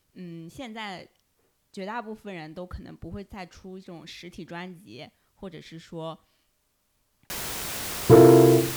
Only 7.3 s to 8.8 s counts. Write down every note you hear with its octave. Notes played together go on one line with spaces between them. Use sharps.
C3 E4 F4 A4 A#4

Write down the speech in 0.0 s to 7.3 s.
嗯，现在绝大部分人都可能不会再出这种实体专辑，或者是说，